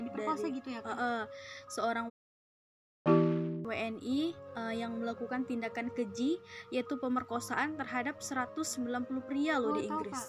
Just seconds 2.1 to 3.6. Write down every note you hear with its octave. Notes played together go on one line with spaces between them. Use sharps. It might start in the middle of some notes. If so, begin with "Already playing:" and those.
E3 B3 E4 G4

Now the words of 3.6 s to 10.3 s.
WNI uh, yang melakukan tindakan keji yaitu pemerkosaan terhadap 190 pria loh Oh, di tahu, Inggris.